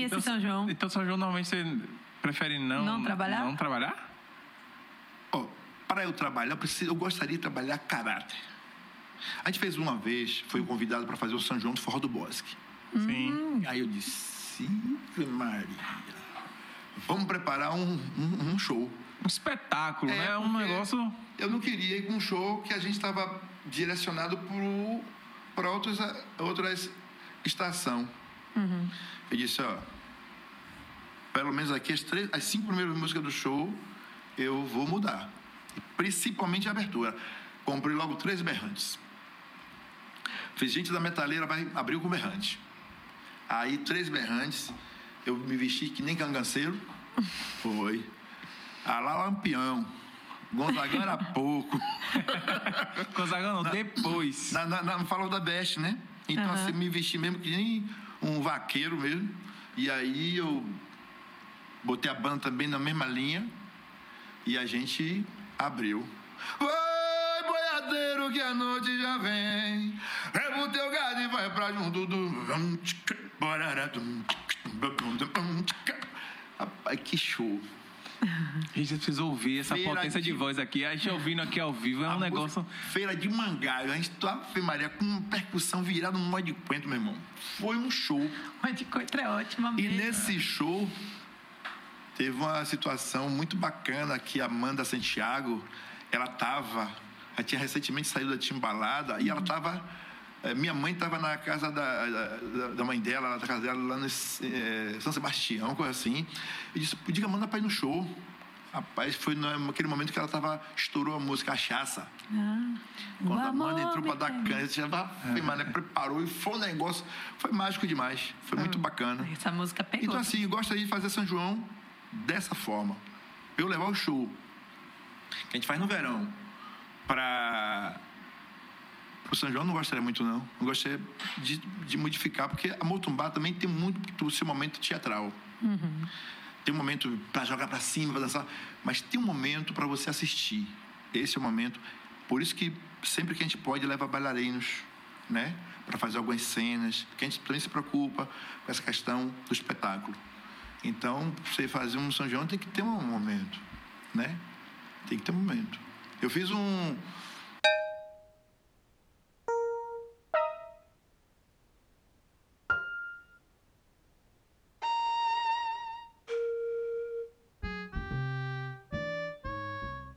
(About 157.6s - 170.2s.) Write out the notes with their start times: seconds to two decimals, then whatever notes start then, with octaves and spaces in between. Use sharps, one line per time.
157.64 D#5 G#5 G6 D#7
159.48 A#4
160.34 D#5 E5 A#5 D#6
162.70 F6
164.82 A#5
166.28 A#4
167.63 F#3 G#4
167.93 F2 C#4 G4
168.11 C3
168.92 E3 D4 D5
169.45 G#2 D3 C#5
169.82 C2 F#3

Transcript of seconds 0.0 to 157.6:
esse Então, São João? Então, São João, normalmente você prefere não... Não trabalhar? Não trabalhar? Ó, para eu trabalhar, eu, preciso, eu gostaria de trabalhar caráter. A gente fez uma vez, foi convidado para fazer o São João do Forró do Bosque. Sim. Aí eu disse, "Ave Maria, vamos preparar um, um, um show. Um espetáculo, É, né? Um negócio... Eu não queria ir com um show que a gente estava direcionado para outras outras estação. Eu disse, ó, pelo menos aqui as, três, as cinco primeiras músicas do show eu vou mudar. Principalmente a abertura. Comprei logo três berrantes. Fiz gente da metaleira, vai abrir com berrante. Aí três berrantes, eu me vesti que nem canganceiro. Foi. Ah, lá Lampião. Gonzagão era pouco. Gonzagão, não, depois. Na, na, na, falou da Best, né? Então, Aham. assim, me vesti mesmo que nem um vaqueiro mesmo. E aí eu botei a banda também na mesma linha. E a gente abriu. Oi, boiadeiro, que a noite já vem. Leva o teu gado e vai pra junto do. Rapaz, que show. A gente precisa ouvir essa Feira potência de de- voz aqui. A gente ouvindo aqui ao vivo é um A negócio... música- Feira de Mangaio. A gente tá, Maria, com percussão virada no modo de quento, meu irmão. Foi um show. Mas de coitra é ótima E mesmo. nesse show teve uma situação muito bacana que a Amanda Santiago, ela tava, ela tinha recentemente saído da Timbalada e ela tava minha mãe estava na casa da, da, da mãe dela, lá na casa dela, lá no eh, São Sebastião, coisa assim. E disse, podia mandar pra ir no show. Rapaz, foi naquele momento que ela tava, estourou a música Cachaça. Ah, Quando a Amanda entrou me dar cana, já tava, né, preparou e foi um negócio, foi mágico demais, foi muito bacana. Essa música pegou. Então, assim, eu gostaria de fazer São João dessa forma. Eu levar o show que a gente faz no verão para o São João, não gostaria muito, não. Não gostaria de, de modificar, porque a Motumbá também tem muito o seu momento teatral. Tem um momento para jogar para cima, para dançar, mas tem um momento para você assistir. Esse é o momento. Por isso que sempre que a gente pode leva bailarinos, né, para fazer algumas cenas, porque a gente também se preocupa com essa questão do espetáculo. Então, você fazer um São João tem que ter um momento, né? Tem que ter um momento. Eu fiz um